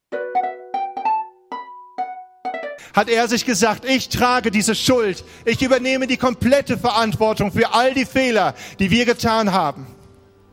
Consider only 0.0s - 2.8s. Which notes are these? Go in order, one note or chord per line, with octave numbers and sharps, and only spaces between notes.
F#4 B4 D5
F#5
E5
G5
G5
A5
B5
F#5
F#5
E5
D5